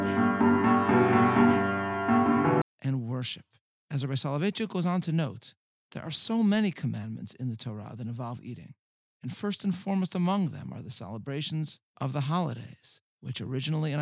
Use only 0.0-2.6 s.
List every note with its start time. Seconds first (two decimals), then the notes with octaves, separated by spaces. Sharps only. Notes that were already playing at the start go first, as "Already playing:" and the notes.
Already playing: G2
0.17 A2
0.41 G2
0.64 A2
0.89 G2 B2
1.13 A2
1.36 G2
2.08 A2
2.26 A2 D3
2.44 B2 E3